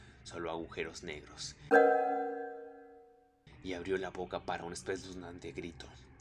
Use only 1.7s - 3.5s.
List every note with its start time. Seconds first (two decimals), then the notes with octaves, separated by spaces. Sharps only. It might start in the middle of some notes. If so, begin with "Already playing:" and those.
1.71 C#4 A#4 B4 C#5 D#5 F#5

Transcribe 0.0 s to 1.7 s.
solo agujeros negros,